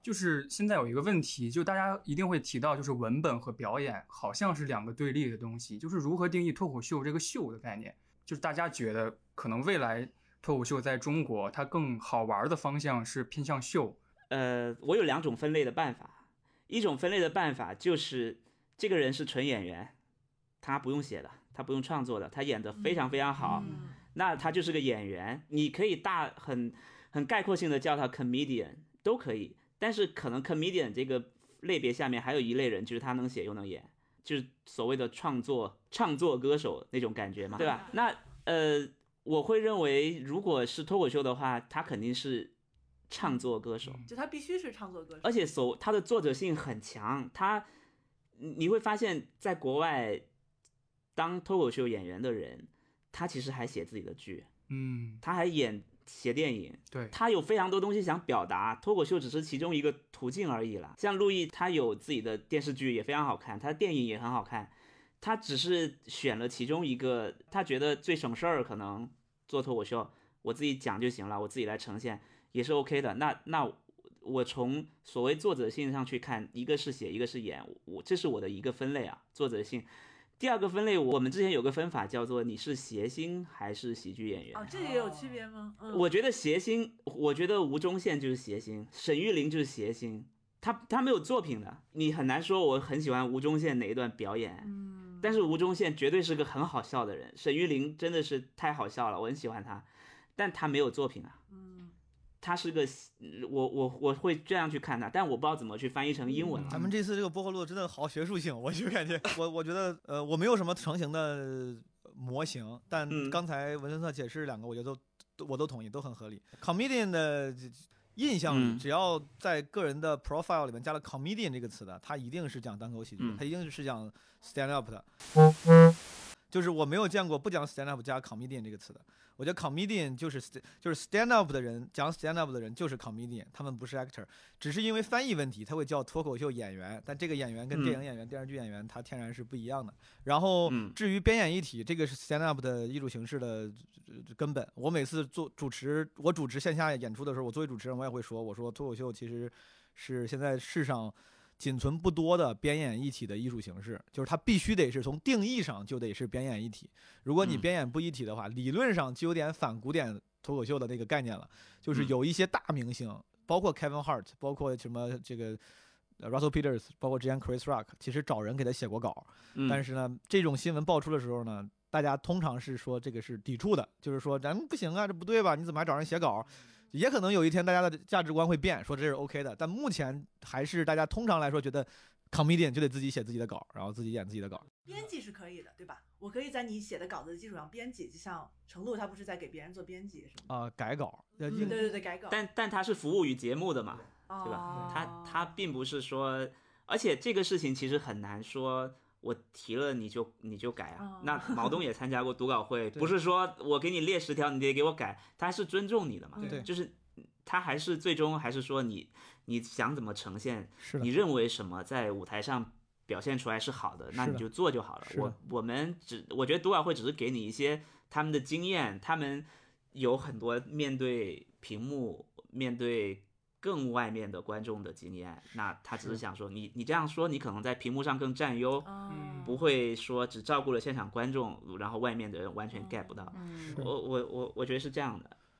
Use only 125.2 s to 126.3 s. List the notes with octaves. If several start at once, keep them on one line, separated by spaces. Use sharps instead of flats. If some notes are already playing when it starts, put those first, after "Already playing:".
D#3
E3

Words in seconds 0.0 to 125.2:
就是现在有一个问题，就大家一定会提到，就是文本和表演好像是两个对立的东西。就是如何定义脱口秀这个“秀”的概念？就是大家觉得可能未来脱口秀在中国它更好玩的方向是偏向秀。呃，我有两种分类的办法，一种分类的办法就是这个人是纯演员，他不用写的，他不用创作的，他演的非常非常好，嗯那他就是个演员。你可以大很 很概括性的叫他 comedian 都可以，但是可能 comedian 这个类别下面还有一类人，就是他能写又能演，就是所谓的创作创作歌手那种感觉嘛，对吧？那呃，我会认为，如果是脱口秀的话，他肯定是唱作歌手。就他必须是唱作歌手，而且所他的作者性很强，他你你会发现在国外当脱口秀演员的人，他其实还写自己的剧，嗯，他还演写电影，对，他有非常多东西想表达，脱口秀只是其中一个途径而已啦。像陆毅，他有自己的电视剧也非常好看，他的电影也很好看，他只是选了其中一个，他觉得最省事儿，可能做脱口秀，我自己讲就行了，我自己来呈现也是 OK 的。那那我从所谓作者性上去看，一个是写，一个是演，我这是我的一个分类啊，作者性。第二个分类，我们之前有个分法叫做你是谐星还是喜剧演员。哦，这也有区别吗？嗯，我觉得谐星，我觉得吴宗宪就是谐星，沈玉琳就是谐星，他他没有作品的，你很难说我很喜欢吴宗宪哪一段表演。嗯，但是吴宗宪绝对是个很好笑的人，沈玉琳真的是太好笑了，我很喜欢他，但他没有作品啊。嗯，他是个，我我我会这样去看他，但我不知道怎么去翻译成英文啊。咱们这次这个播客录真的好学术性，我就感觉我我觉得呃我没有什么成型的模型，但嗯刚才文森特解释两个，我觉得都我都同意，都很合理。comedian 的 印象只要在个人的 profile 里面加了 comedian 这个词的，他一定是讲单口喜剧的，嗯他一定是讲 stand up 的。